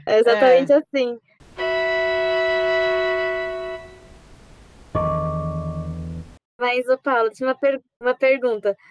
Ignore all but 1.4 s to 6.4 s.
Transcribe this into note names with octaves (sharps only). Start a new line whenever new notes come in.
F#4 E5 B5
E2 D3 D#3 F#3 D#5 C#6 D6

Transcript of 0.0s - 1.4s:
É exatamente é. assim.